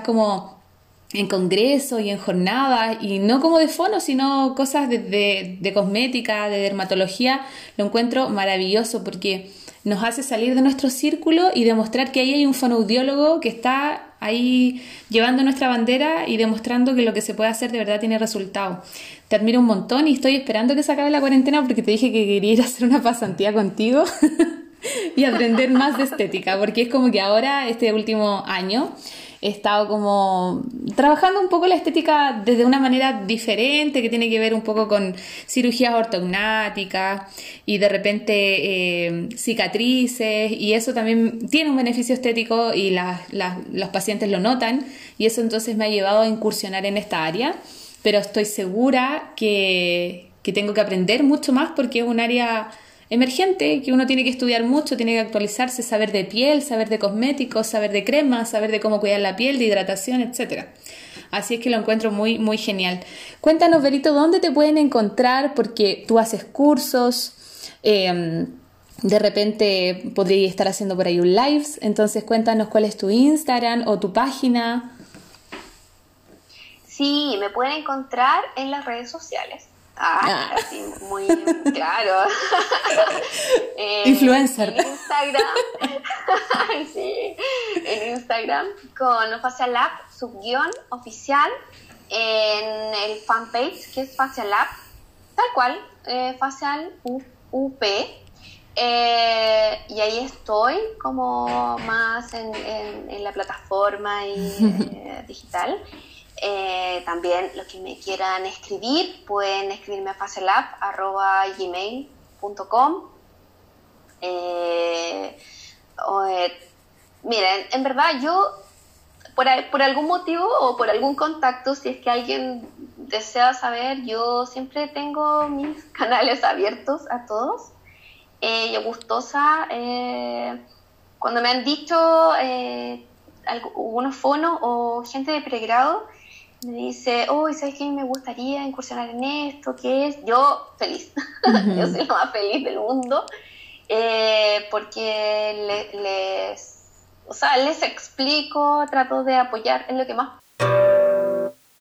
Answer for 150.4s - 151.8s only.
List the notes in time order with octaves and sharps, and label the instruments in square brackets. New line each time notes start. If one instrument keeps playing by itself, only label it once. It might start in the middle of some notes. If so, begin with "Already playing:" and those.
[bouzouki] B2 F3 G3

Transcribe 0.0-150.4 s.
como en congresos y en jornadas, y no como de fono, sino cosas de, de, cosmética, de dermatología, lo encuentro maravilloso porque nos hace salir de nuestro círculo y demostrar que ahí hay un fonoaudiólogo que está ahí llevando nuestra bandera y demostrando que lo que se puede hacer de verdad tiene resultado. Te admiro un montón y estoy esperando que se acabe la cuarentena porque te dije que quería ir a hacer una pasantía contigo y aprender más de estética, porque es como que ahora, este último año, he estado como trabajando un poco la estética desde una manera diferente, que tiene que ver un poco con cirugías ortognáticas y de repente eh, cicatrices, y eso también tiene un beneficio estético y los pacientes lo notan, y eso entonces me ha llevado a incursionar en esta área, pero estoy segura que, que tengo que aprender mucho más porque es un área emergente que uno tiene que estudiar mucho, tiene que actualizarse, saber de piel, saber de cosméticos, saber de cremas, saber de cómo cuidar la piel, de hidratación, etc. Así es que lo encuentro muy, muy genial. Cuéntanos, Berito, ¿dónde te pueden encontrar? Porque tú haces cursos. Em, de repente podría estar haciendo por ahí un lives, entonces cuéntanos cuál es tu Instagram o tu página. Sí, me pueden encontrar en las redes sociales. Ah, ah. así muy claro. Eh, Influencer. En Instagram. sí, en Instagram con Facial Lab, subguión oficial, en el fanpage que es Facial Lab, tal cual, eh, Facial UP. Eh, y ahí estoy como más en, en, la plataforma y, digital. Eh, también los que me quieran escribir pueden escribirme a facelab.gmail.com eh, eh, miren, en verdad yo por, por, algún motivo o por algún contacto, si es que alguien desea saber, yo siempre tengo mis canales abiertos a todos. yo gustosa, cuando me han dicho algunos fonos o gente de pregrado, me dice, uy, ¿sabes qué? Me gustaría incursionar en esto, ¿qué es? Yo feliz, yo soy la más feliz del mundo, eh, porque les, o sea, les explico, trato de apoyar en lo que más